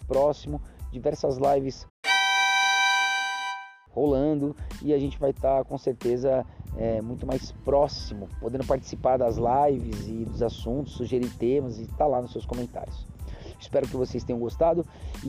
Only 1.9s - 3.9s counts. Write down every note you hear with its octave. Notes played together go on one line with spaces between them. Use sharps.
G5 B5